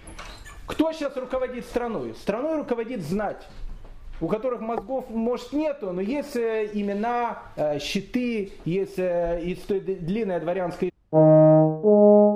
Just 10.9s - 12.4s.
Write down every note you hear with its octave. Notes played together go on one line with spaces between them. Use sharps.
D#3
G#3